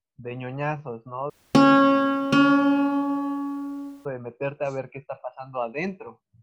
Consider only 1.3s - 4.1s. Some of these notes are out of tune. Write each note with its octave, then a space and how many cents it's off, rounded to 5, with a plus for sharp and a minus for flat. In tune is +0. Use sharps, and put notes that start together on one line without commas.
C#4 -15
C#4 +30